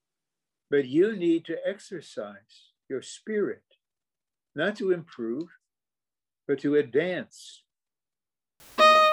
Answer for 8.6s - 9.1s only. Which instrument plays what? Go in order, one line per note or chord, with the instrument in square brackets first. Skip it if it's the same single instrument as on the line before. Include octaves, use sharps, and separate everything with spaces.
[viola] D#5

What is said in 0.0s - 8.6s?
But you need to exercise your spirit, not to improve, but to advance.